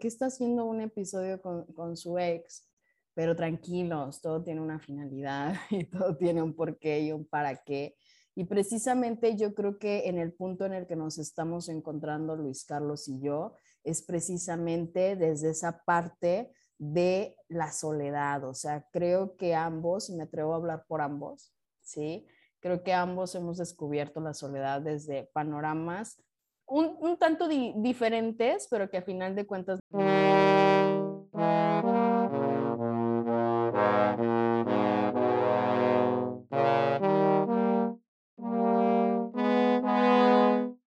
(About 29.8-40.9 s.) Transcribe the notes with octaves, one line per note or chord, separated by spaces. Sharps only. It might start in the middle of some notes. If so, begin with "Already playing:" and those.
D#3 G3
E3 G#3
G3 A#3
A#2 C#3
A#2
A#2
G#2 B2
A#2
G#2 B2
G#2 B2
A#2 C#3
D#3 G3
G3 A#3
G3 A#3
G#3 B3
G#3 B3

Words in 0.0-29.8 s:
qué está haciendo un episodio con, con su ex? Pero tranquilos, todo tiene una finalidad y todo tiene un porqué y un para qué. Y precisamente yo creo que en el punto en el que nos estamos encontrando Luis Carlos y yo es precisamente desde esa parte de la soledad. O sea, creo que ambos, me atrevo a hablar por ambos, ¿sí? Creo que ambos hemos descubierto la soledad desde panoramas un, un tanto diferentes, pero que a final de cuentas